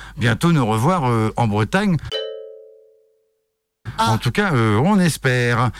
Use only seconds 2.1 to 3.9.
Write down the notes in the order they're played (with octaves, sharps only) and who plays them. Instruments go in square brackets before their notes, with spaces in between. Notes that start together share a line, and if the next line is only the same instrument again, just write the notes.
[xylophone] A4 C5 C#5 D#5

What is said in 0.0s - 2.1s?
bientôt nous revoir euh, en Bretagne.